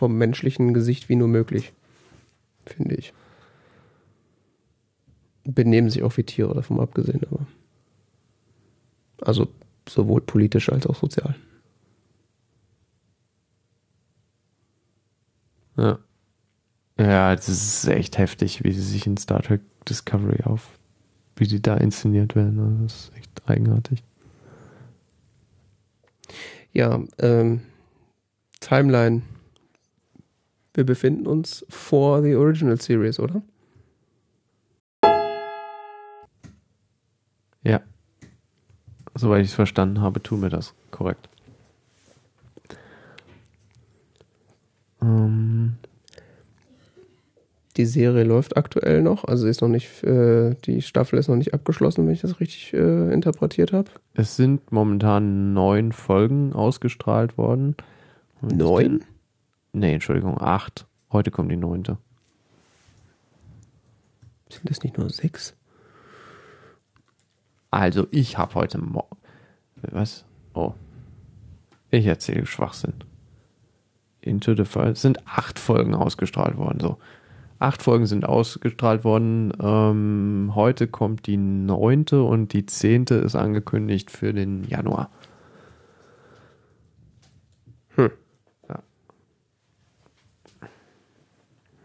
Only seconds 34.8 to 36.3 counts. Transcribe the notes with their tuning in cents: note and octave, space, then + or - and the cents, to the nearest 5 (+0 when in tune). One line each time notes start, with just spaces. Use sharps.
G#4 +0 E5 +35 G#5 +40